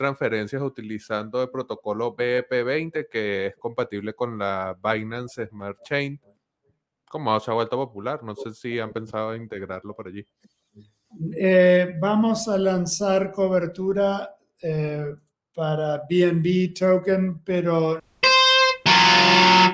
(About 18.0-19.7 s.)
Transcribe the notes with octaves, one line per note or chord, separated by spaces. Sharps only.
C5
F#3 F4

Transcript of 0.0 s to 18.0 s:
transferencias utilizando el protocolo BEP20 que es compatible con la Binance Smart Chain. Como se ha vuelto popular, no sé si han pensado en integrarlo por allí. Eh, vamos a lanzar cobertura. Eh, para BNB token, pero